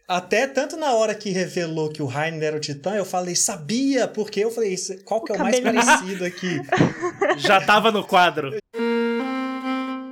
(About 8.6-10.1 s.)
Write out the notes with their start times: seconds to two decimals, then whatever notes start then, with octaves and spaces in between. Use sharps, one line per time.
8.75 A#3
9.19 C4
9.63 C4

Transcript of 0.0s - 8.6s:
Até tanto na hora que revelou que o Rainer era o Titã, eu falei, sabia, porque eu falei, qual que é o mais parecido aqui? Já tava no quadro.